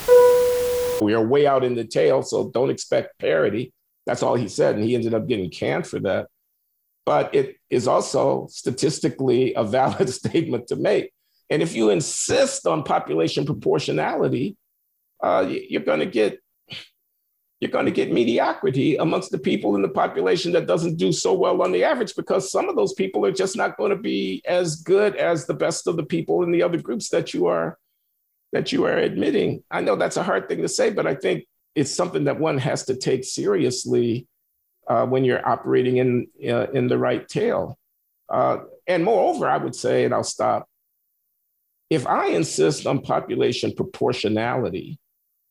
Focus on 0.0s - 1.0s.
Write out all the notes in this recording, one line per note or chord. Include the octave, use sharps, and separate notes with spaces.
B4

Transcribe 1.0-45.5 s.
we are way out in the tail, so don't expect parity. That's all he said. And he ended up getting canned for that but it is also statistically a valid statement to make. And if you insist on population proportionality, uh, you're going to get you're going to get mediocrity amongst the people in the population that doesn't do so well on the average because some of those people are just not going to be as good as the best of the people in the other groups that you are that you are admitting. I know that's a hard thing to say, but I think it's something that one has to take seriously uh, when you're operating in uh, in the right tail. Uh, and moreover, I would say, and I'll stop. If I insist on population proportionality,